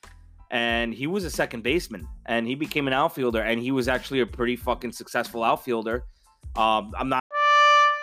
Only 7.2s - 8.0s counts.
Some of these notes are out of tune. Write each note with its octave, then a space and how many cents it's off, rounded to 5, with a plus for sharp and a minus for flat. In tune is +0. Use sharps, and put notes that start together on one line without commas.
D5 +0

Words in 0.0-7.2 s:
And he was a second baseman and he became an outfielder and he was actually a pretty fucking successful outfielder um, I'm not.